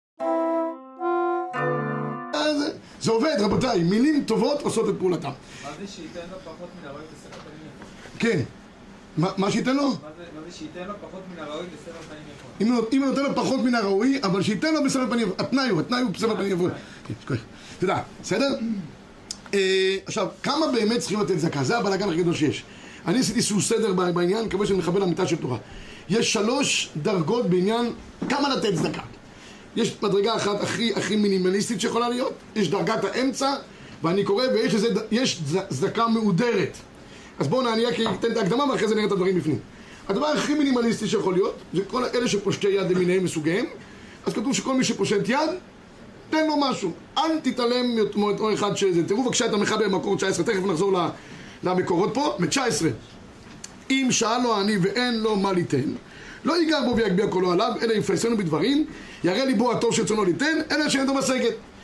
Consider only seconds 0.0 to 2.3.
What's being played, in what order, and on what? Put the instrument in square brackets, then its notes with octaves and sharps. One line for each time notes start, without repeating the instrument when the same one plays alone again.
[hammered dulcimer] C4 [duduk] E4 [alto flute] E5
[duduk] F4 [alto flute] F#5
[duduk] D3 [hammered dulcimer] B3 F4 D5
[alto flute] A3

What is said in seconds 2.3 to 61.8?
זה עובד, רבותיי, מילים טובות עושות את פעולתם. מה זה שייתן לו פחות מן הראוי בסבר פנים? כן. מה שייתן לו? מה זה- שייתן לו פחות מן הראוי בסבר פנים יפות? אם נותן לו פחות מן הראוי, אבל שייתן לו בסבר פנים יפות. התנאי הוא, התנאי הוא בסבר פנים יפות. כן. תודה, בסדר? אה, עכשיו, כמה באמת צריכים לתת צדקה? זה הבלאגן הכי גדול שיש. אני עשיתי איזשהו סדר בעניין, מקווה שאני מכוון למיטה של תורה. יש שלוש דרגות בעניין כמה לתת צדקה. יש מדרגה אחת הכי הכי מינימליסטית שיכולה להיות, יש דרגת האמצע, ואני קורא, ויש ד- יש צדקה מהודרת. אז בואו אני רק אתן את ההקדמה ואחרי זה נראה את הדברים בפנים. הדבר הכי מינימליסטי שיכול להיות, זה כל אלה שפושטי יד למיניהם מסוגיהם, אז כתוב שכל מי שפושט יד, תן לו משהו. אל תתעלם מאותו אחד שזה. תראו בבקשה את המחבר במקור 19, תכף נחזור למקורות פה, מ-19. אם שאל לו העני ואין לו מה ליתן, לא ייגע בו ויגביה קולו עליו, אלא יפרסנו בדברים, יראה ליבו הטוב שרצונו ליתן, אלא שאין לו משגת.